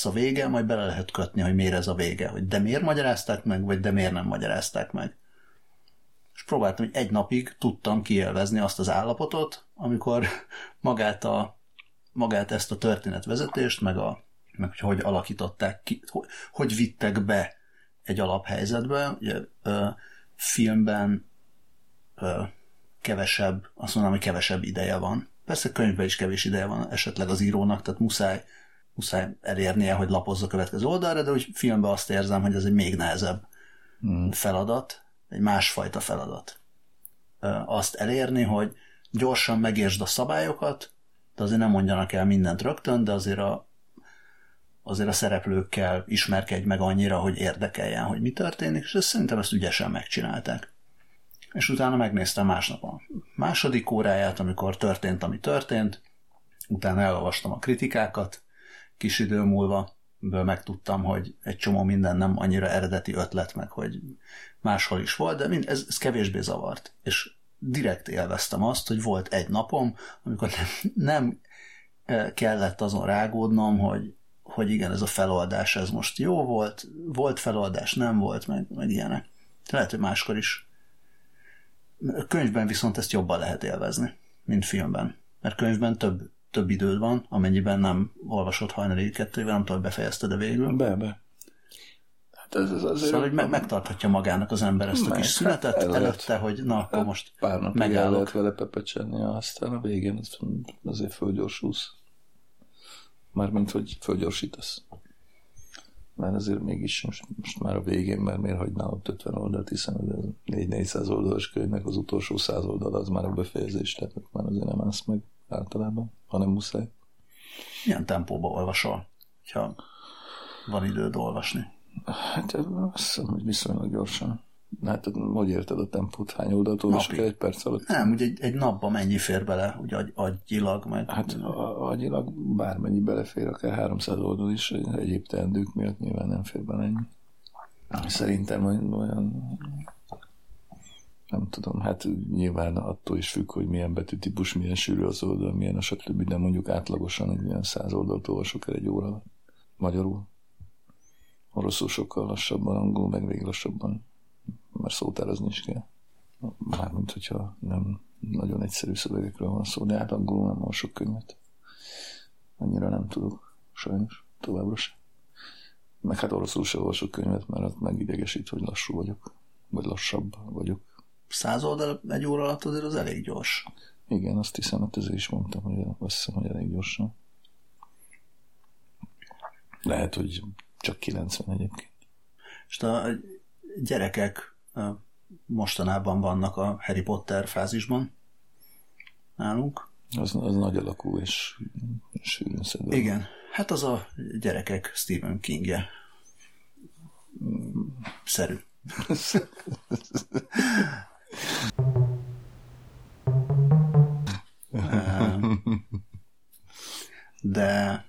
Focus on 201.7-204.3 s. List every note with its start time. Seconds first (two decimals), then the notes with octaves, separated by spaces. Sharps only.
201.79 C3
201.96 B2
203.27 C3
203.50 C#3
203.71 D#3
203.94 D3